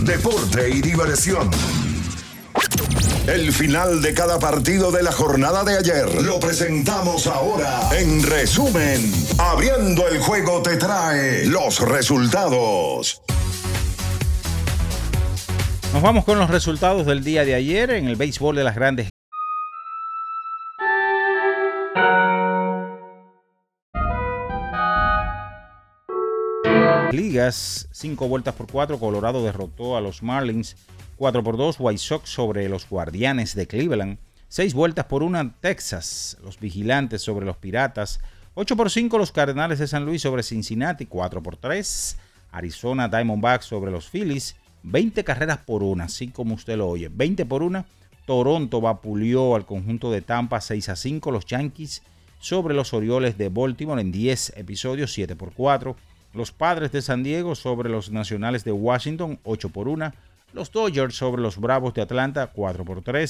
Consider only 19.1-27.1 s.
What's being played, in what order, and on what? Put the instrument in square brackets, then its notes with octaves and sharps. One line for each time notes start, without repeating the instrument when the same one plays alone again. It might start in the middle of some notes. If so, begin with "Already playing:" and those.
[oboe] D#6
E6
[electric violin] G4 [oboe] A5
[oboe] E4
[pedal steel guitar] F#3 A#4 F#5
[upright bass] G#1 D2 [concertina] D#5 F5
[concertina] B4
[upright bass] F3 [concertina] G5
[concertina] D#5 F#5 G#5
[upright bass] G1 D#2
[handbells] F#4 A4
[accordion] G#2 E3 E4 [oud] D3 F3 A3 [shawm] G4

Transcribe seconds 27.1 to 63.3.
ligas. Cinco vueltas por cuatro, Colorado derrotó a los Marlins. 4 por 2, White Sox sobre los Guardianes de Cleveland. 6 vueltas por una, Texas, los Vigilantes sobre los Piratas. 8 por 5, los Cardenales de San Luis sobre Cincinnati. 4 por 3, Arizona Diamondbacks sobre los Phillies. 20 carreras por una, así como usted lo oye. 20 por una, Toronto vapuleó al conjunto de Tampa 6 a 5. Los Yankees sobre los Orioles de Baltimore en 10 episodios, 7 por 4. Los Padres de San Diego sobre los Nacionales de Washington, 8 por 1. Los Dodgers sobre los Bravos de Atlanta, 4 por 3.